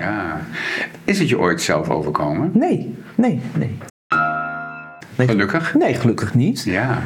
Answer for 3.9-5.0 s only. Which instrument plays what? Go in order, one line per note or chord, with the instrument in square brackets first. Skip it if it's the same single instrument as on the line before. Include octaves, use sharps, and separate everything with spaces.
[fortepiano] D#2 [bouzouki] A#3 C4 F5 [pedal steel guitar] E6 [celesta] F6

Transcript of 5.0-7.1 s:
nee. Gelukkig. Nee, gelukkig niet. Ja.